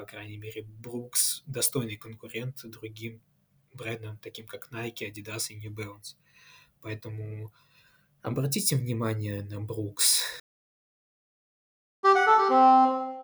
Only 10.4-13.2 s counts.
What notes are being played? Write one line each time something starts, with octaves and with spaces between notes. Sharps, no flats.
G4
F#5
A4
G4
C4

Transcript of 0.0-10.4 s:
крайней мере, Brooks достойный конкурент другим брендам, таким как Nike, Adidas и New Balance. Поэтому Обратите внимание на Брукс.